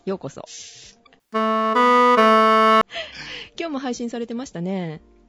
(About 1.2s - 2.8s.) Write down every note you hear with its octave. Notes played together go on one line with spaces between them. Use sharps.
A3
B3
A3